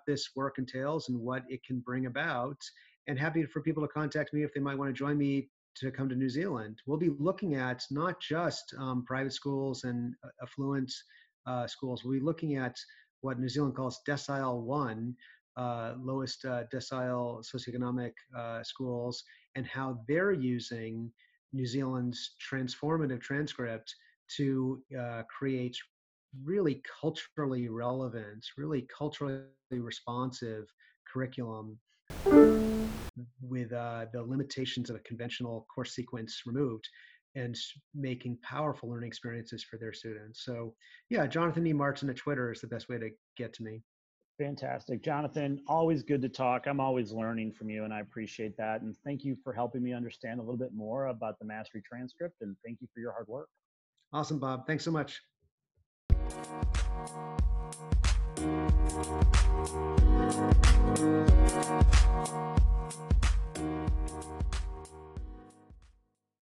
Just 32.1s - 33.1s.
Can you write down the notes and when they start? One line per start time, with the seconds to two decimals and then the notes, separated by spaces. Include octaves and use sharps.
32.26 G4
32.31 D4
32.36 A4
32.41 A3